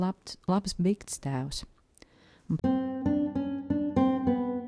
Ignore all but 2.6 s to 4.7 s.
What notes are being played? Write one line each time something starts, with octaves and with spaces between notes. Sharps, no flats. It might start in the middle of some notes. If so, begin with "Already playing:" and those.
C4
D4
C#4
D4
C4
B3